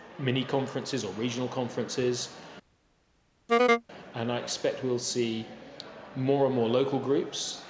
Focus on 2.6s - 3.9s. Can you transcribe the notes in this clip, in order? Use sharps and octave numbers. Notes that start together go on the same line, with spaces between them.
A#3
B3
A#3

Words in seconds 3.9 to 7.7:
and I expect we'll see more and more local groups.